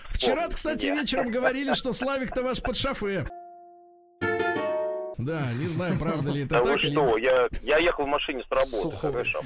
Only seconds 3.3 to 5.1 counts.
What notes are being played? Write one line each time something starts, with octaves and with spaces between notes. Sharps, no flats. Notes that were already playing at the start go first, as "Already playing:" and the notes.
Already playing: F4
F4 A4
F4 A4
D#4 F#4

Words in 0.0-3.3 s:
Вчера, кстати, вечером говорили, что Славик-то ваш под шофе.